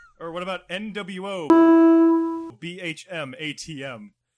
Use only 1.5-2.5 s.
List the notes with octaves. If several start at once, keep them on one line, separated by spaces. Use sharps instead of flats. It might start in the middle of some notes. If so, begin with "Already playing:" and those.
Already playing: E4